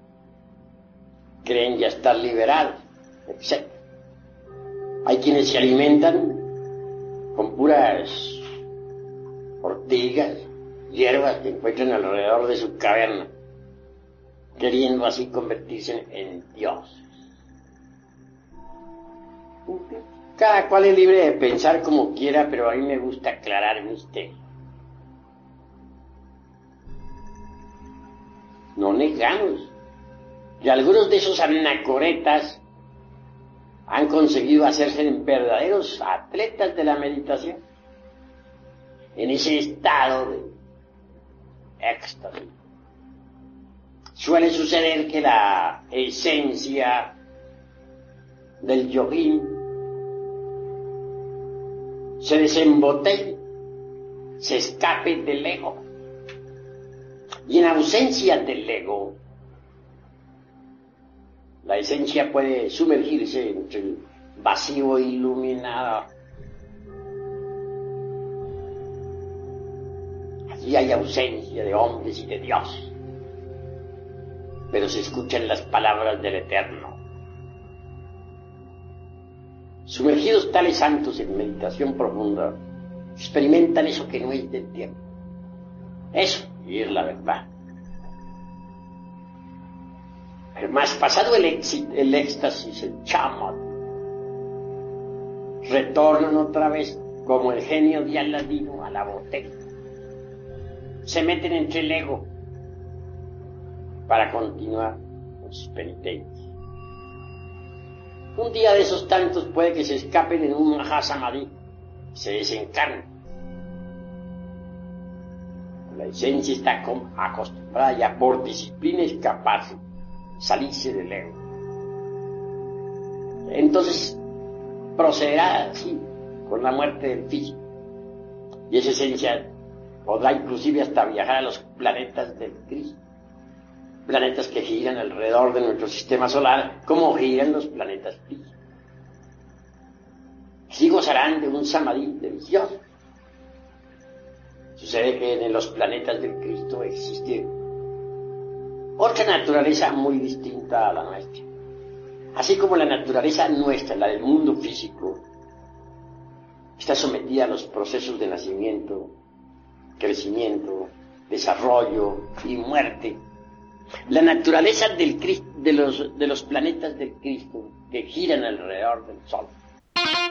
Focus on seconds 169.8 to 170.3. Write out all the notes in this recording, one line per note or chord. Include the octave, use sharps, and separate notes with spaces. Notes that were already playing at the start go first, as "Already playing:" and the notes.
F4
D#4
F4